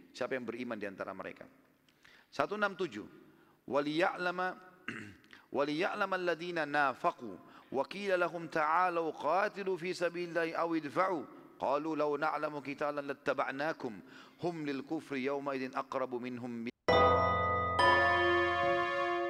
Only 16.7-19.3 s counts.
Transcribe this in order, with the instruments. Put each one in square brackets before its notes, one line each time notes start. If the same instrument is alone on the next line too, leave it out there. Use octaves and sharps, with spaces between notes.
[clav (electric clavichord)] F2 A2 [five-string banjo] B4 E5 [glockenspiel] D#6 B6
[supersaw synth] F4 C#5 [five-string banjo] B5 [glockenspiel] A6 G7